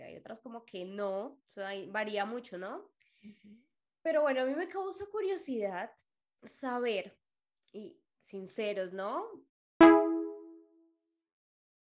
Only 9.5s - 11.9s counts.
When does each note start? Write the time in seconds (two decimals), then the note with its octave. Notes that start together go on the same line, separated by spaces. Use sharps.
9.81 E4 G#4